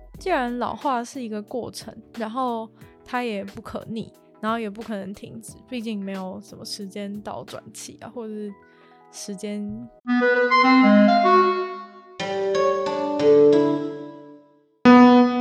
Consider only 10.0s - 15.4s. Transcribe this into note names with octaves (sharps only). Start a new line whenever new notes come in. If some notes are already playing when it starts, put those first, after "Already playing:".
B3
B4
B4
C6
C4
G#3
F5
F#4
G3
C#5
D4
D3
E4
B3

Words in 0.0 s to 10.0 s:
既然老化是一个过程，然后它也不可逆，然后也不可能停止，毕竟没有什么时间倒转器啊，或者是时间